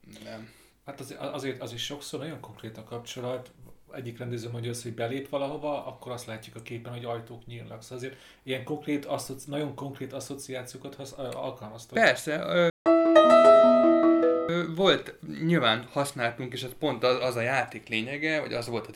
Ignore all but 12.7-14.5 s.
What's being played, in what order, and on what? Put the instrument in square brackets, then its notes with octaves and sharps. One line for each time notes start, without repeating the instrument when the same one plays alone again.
[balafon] E4 [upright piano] E5
[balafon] E4
[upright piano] D#5
[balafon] B3
[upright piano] E5
[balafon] G#4 [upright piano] E5
[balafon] B3
E4
E4
B4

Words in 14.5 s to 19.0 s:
volt, nyilván használtunk, és ez pont az, az a játék lényege, vagy az volt az